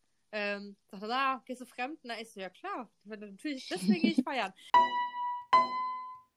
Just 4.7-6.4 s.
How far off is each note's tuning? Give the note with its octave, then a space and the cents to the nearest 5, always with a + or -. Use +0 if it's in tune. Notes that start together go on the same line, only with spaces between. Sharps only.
B5 -20
B5 +45